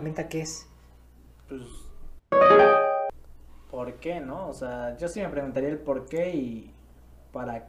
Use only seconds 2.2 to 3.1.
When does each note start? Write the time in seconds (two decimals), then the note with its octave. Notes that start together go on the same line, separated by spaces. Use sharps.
2.32 C#5
2.41 D#5
2.50 G#4
2.59 G5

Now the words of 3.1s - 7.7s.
¿por qué, no? O sea, yo sí me preguntaría el por qué y para